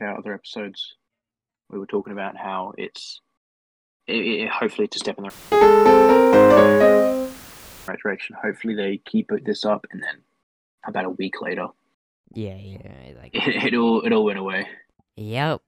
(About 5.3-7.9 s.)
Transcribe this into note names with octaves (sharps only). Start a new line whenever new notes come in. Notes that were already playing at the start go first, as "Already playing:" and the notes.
G#4
G#3 A4
C4 A4
C4 A#4
G#2 C5
D5
G#3 C#5
C4 D#5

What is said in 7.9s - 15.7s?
right direction. Hopefully they keep this up, and then about a week later, Yeah, yeah. Like it, it all it all went away. Yep,